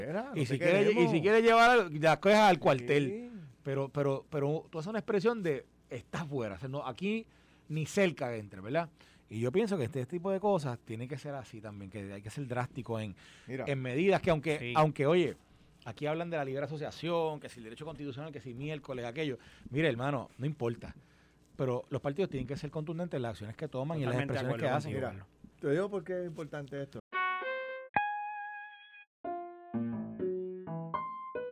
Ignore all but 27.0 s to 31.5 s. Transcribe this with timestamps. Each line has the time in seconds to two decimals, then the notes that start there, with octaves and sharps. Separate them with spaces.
27.12 F#4
27.43 C5
27.96 G#5
29.24 F4
29.74 A#2
29.92 A1
30.19 F#3
30.67 E3
30.94 C6
31.35 B4